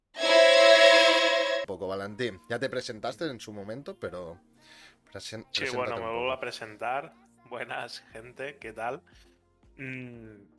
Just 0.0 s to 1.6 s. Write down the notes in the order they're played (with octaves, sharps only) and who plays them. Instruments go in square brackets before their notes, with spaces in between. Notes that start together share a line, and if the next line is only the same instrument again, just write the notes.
[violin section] E4 C5 C#5 E5 G#6 A#6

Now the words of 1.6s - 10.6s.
poco, Valentín. Ya te presentaste en su momento, pero... Presen sí, bueno, me vuelvo a presentar. Buenas, gente, ¿qué tal? Mm,